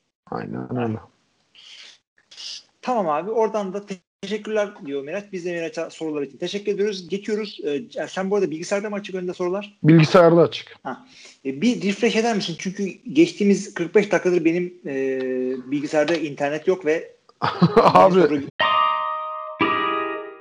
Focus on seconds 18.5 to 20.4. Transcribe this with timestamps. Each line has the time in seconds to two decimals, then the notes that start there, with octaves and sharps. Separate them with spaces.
18.61 D#5 A#5 C6 D6 D#6
19.61 E4 G4 G#4 A#4 D#5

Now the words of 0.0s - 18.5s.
Aynen öyle. Tamam abi oradan da teşekkürler diyor Miraç. Biz de Miraç'a sorular için teşekkür ediyoruz. Geçiyoruz. Ee, sen bu arada bilgisayarda mı açık önünde sorular? Bilgisayarda açık. Ha. E, bir refresh eder misin? Çünkü geçtiğimiz 45 dakikadır benim e, bilgisayarda internet yok ve Abi soru,